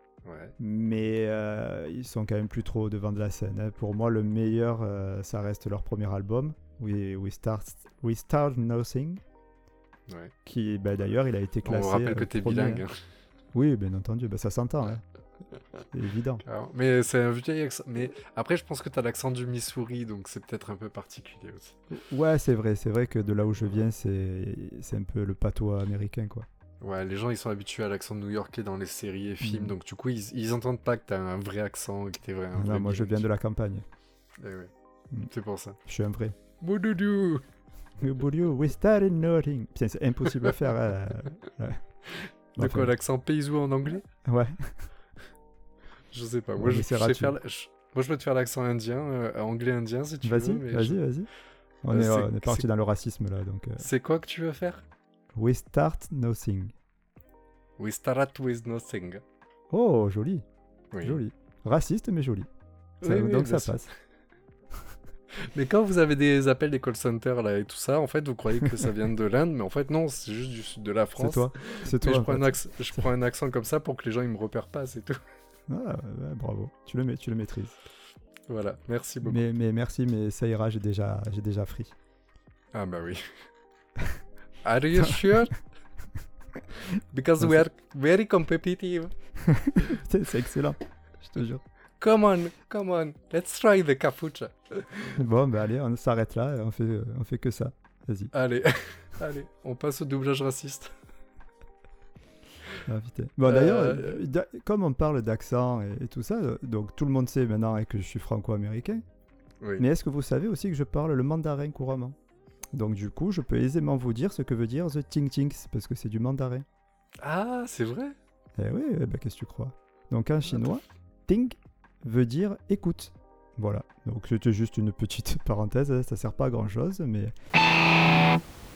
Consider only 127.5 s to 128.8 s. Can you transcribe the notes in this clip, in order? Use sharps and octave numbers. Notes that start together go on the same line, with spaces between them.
E2 A5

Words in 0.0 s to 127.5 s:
Ouais. Mais euh, ils sont quand même plus trop devant de la scène. hein. Pour moi, le meilleur, euh, ça reste leur premier album, We, We, Start, We Start Nothing, ouais. qui bah, d'ailleurs, il a été classé. On rappelle euh, que t'es premier, bilingue. hein. hein. Oui, bien entendu, bah, ça s'entend. hein. C'est évident. Mais c'est un vieil accent. Mais après, je pense que t'as l'accent du Missouri, donc c'est peut-être un peu particulier aussi. Ouais, c'est vrai, c'est vrai que de là où je viens, c'est un peu le patois américain, quoi. Ouais, les gens ils sont habitués à l'accent new-yorkais dans les séries et films, Mm. donc du coup ils, ils entendent pas que t'as un vrai accent et que t'es vrai. Un Non, vrai moi, je viens de la campagne. Eh ouais. Mm. C'est pour ça. Je suis un vrai. Boudoudou Boulio, we started nothing. Putain, c'est impossible à faire. Ouais. De quoi l'accent paysou en anglais? Ouais. Je sais pas. Moi je, mais je c'est sais raté. faire. la- je- Moi je peux te faire l'accent indien, euh, anglais indien si tu Vas-y, veux. vas-y, vas-y. On, Euh, est, on est parti dans le racisme là, donc. euh, C'est quoi que tu veux faire? We start nothing. We start with nothing. Oh, joli, Oui. joli. Raciste mais joli. Ça- Oui, donc ça sûr. passe. Mais quand vous avez des appels des call centers là et tout ça, en fait vous croyez que ça vient de l'Inde, mais en fait non, c'est juste du sud de la France. C'est toi. C'est toi. je, en prends un accent, je prends un accent comme ça pour que les gens ils me repèrent pas, c'est tout. Ah, ouais, bravo. Tu le mets, tu le maîtrises. Voilà, merci beaucoup. Mais, mais merci, mais ça ira. J'ai déjà, j'ai déjà free. Ah bah oui. Are you sure? Because we are very competitive. c'est c'est excellent. Je te jure. Come on, come on, let's try the capucha. Bon, bah allez, on s'arrête là. On fait, on fait que ça. Vas-y. Allez, allez, on passe au doublage raciste. Ah. Bon, d'ailleurs, Euh, euh, comme on parle d'accent et, et tout ça, euh, donc tout le monde sait maintenant que je suis franco-américain. Oui. Mais est-ce que vous savez aussi que je parle le mandarin couramment? Donc du coup, je peux aisément vous dire ce que veut dire the ting tings parce que c'est du mandarin. Ah, c'est vrai? Eh oui, eh ben, qu'est-ce que tu crois? Donc en chinois, ting veut dire écoute. Voilà, donc c'était juste une petite parenthèse, hein, ça sert pas à grand chose, mais